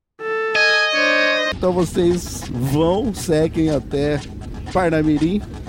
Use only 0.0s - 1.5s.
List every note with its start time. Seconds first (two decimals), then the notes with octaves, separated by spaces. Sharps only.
0.21 A4
0.55 D#5 G#5
0.94 D4 C5 C#5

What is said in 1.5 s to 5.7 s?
Então vocês vão, seguem até Parnamirim.